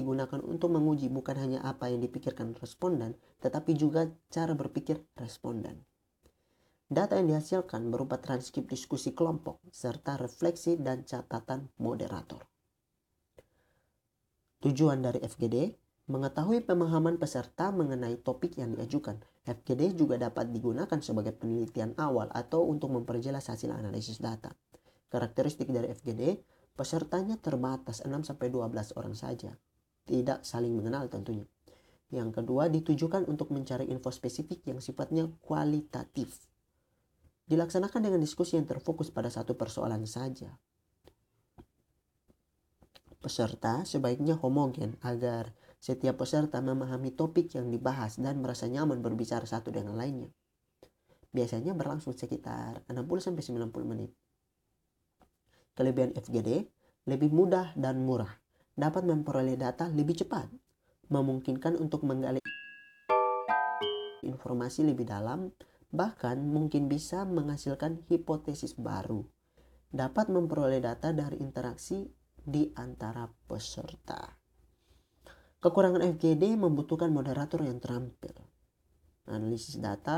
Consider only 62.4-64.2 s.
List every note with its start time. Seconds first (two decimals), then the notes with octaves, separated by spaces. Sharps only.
62.45 G#6 E7 F7
63.09 G4 B4 D#5 A5 D6 D7
63.48 F5 F#5 A5 B5 D#6 G6
63.81 G#4 F#7 G7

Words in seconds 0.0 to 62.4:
digunakan untuk menguji bukan hanya apa yang dipikirkan responden, tetapi juga cara berpikir responden. Data yang dihasilkan berupa transkrip diskusi kelompok serta refleksi dan catatan moderator. Tujuan dari FGD mengetahui pemahaman peserta mengenai topik yang diajukan. FGD juga dapat digunakan sebagai penelitian awal atau untuk memperjelas hasil analisis data. Karakteristik dari FGD, pesertanya terbatas 6-12 orang saja. Tidak saling mengenal tentunya. Yang kedua, ditujukan untuk mencari info spesifik yang sifatnya kualitatif dilaksanakan dengan diskusi yang terfokus pada satu persoalan saja. Peserta sebaiknya homogen agar setiap peserta memahami topik yang dibahas dan merasa nyaman berbicara satu dengan lainnya. Biasanya berlangsung sekitar 60-90 menit. Kelebihan FGD lebih mudah dan murah, dapat memperoleh data lebih cepat, memungkinkan untuk menggali